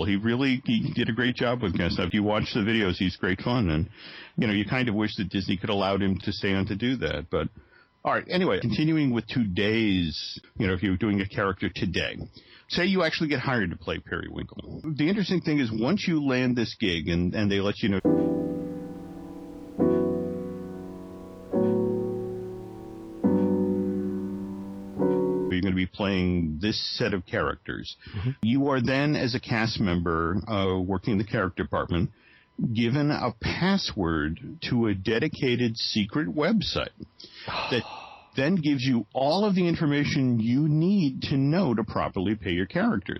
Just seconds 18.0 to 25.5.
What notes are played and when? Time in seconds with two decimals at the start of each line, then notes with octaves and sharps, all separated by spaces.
18.04 F#2 E3 B3 D4 G4
19.78 F#2 E3 B3 F#4
21.51 A2 F#3 B3 F#4 C#5
23.24 G2 F#3 B3
24.97 D3 F#3 C#4 F#4 B4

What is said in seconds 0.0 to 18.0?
He really he did a great job with Gaston. If you watch the videos, he's great fun. And you know, you kind of wish that Disney could allowed him to stay on to do that. But all right. Anyway, continuing with today's, you know, if you're doing a character today. Say you actually get hired to play Periwinkle. The interesting thing is once you land this gig and, and they let you know